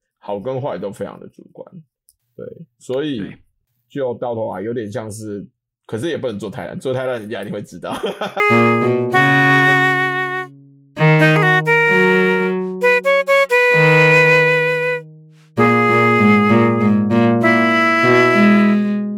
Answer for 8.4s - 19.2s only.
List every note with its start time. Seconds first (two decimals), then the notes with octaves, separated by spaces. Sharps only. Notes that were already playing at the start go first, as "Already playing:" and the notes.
Already playing: G#4
8.50 A#2
8.82 B2
9.12 C#3 F#4
10.97 D#3
11.20 D#4
11.36 G#4
11.43 F#4
11.66 A#4
11.89 F#3
12.82 B4
13.05 C#5
13.27 C#5
13.50 B4
13.73 D#3
15.57 A#2 G#4
15.88 A#2
16.19 G#2
16.49 A#2
16.80 G#2
17.11 A#2
17.42 A#2 E4
18.03 B2
18.34 G#3